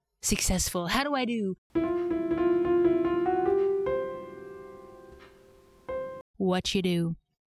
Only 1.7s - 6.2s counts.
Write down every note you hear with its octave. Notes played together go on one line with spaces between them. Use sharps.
E4
F4
E4
E4
F4
F4
E4
F4
F#4
G4
C5
C5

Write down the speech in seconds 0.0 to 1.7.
successful? How do I do